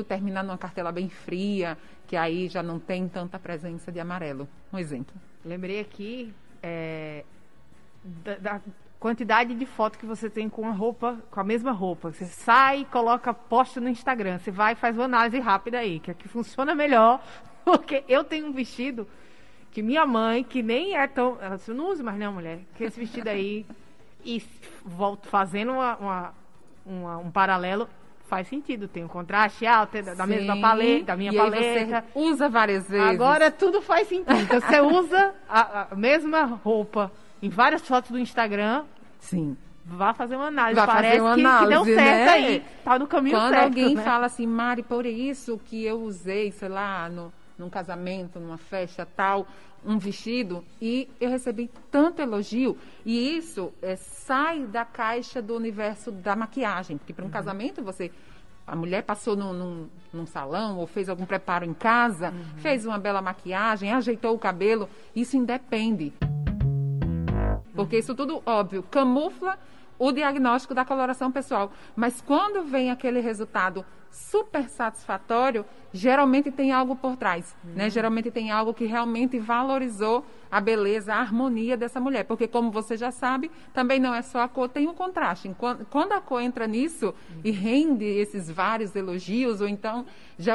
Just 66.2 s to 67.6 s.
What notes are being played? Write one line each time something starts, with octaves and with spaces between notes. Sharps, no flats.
D3
G#3
C#3
E2
G#1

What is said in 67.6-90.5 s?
porque isso tudo, óbvio, camufla o diagnóstico da coloração pessoal. Mas quando vem aquele resultado super satisfatório, geralmente tem algo por trás, né? Geralmente tem algo que realmente valorizou a beleza, a harmonia dessa mulher, porque como você já sabe, também não é só a cor, tem o contraste. Quando a cor entra nisso e rende esses vários elogios, ou então já